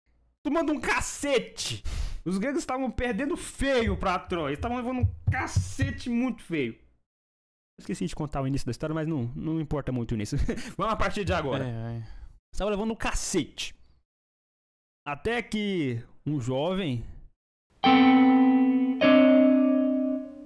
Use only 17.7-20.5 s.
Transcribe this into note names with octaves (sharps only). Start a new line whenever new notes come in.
B3 C4 A4 G5
C4 D4 C#5 D#5